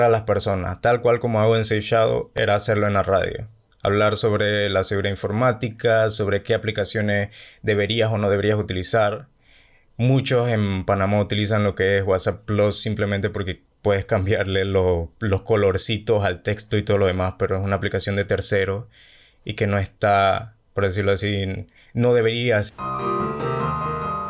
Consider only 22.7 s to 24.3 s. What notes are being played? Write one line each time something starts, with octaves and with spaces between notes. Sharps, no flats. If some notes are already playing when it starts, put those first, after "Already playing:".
C2 C6 D#6
D6
A#2 G3 C6 D#6
D2
C3 D#3
D#2 C6 D#6
D#3 G#3 C6 D#6
G2 C6 D#6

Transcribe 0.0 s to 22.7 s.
a las personas, tal cual como hago en Safe Shadow, era hacerlo en la radio hablar sobre la seguridad informática, sobre qué aplicaciones deberías o no deberías utilizar. Muchos en Panamá utilizan lo que es WhatsApp Plus simplemente porque puedes cambiarle los colorcitos al texto y todo lo demás, pero es una aplicación de tercero y que no está, por decirlo así, no deberías